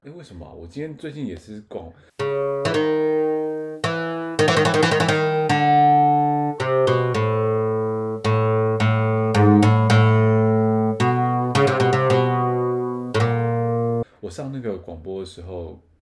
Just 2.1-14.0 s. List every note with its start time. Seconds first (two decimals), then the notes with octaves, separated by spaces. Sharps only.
2.19 C#3
2.65 E3
2.74 D#3
3.84 E3
4.39 D#3
4.48 E3
4.57 D#3
4.65 E3
4.74 D#3
4.83 E3
4.91 D#3
5.00 E3
5.08 D#3
5.49 D3
6.60 C3
6.87 B2
7.15 A2
8.25 A2
8.80 A2
9.35 G#2
9.63 A2
9.90 A2
11.00 B2
11.55 C#3
11.67 C3
11.80 B2
11.93 C3
12.10 B2
13.15 A2
13.20 A#2